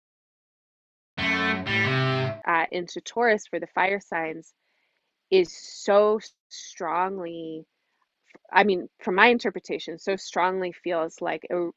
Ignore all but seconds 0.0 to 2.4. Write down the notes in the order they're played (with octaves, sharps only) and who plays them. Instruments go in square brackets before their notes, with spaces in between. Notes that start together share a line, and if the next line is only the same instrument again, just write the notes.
[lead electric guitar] F#2 [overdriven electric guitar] A3
[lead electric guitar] A2 [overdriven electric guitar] G3
[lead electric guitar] G#2 E5 [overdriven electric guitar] C3